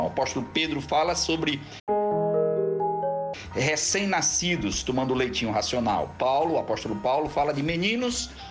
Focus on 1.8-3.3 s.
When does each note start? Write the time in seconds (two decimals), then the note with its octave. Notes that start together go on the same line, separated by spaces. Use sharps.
1.88 G#3 G#5
2.11 E3 D#5
2.34 A#4
2.57 G4
2.80 G#5
3.03 C#5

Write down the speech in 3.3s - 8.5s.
recém-nascidos tomando leitinho racional. Paulo, o apóstolo Paulo, fala de meninos